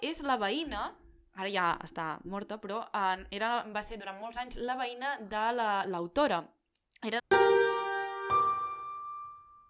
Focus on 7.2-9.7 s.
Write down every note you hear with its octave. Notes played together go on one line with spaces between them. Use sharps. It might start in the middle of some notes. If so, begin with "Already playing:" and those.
G4 A#4
D6